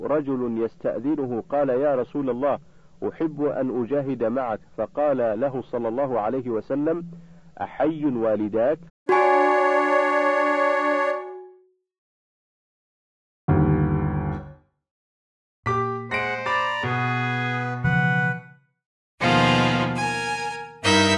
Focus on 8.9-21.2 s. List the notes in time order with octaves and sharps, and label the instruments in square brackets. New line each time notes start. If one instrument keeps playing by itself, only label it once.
[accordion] D4 C#5 [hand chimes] F#4 G#5
[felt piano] G1 D#2
[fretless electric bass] A#2 [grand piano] G4 D6 B6
[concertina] G#3 F#5 [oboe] C5 [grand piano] A#6 D7
[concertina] D5 A#5 [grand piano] B5 D6 A6
[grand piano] B2 [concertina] B3 [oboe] G#4
[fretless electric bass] C#3 E3 F3 [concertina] B4 [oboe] F#5
[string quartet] D#2 B2 D#3 F3 G#3 F4
A#4 G#5
G2 D#4 E4 A#4 E5 G6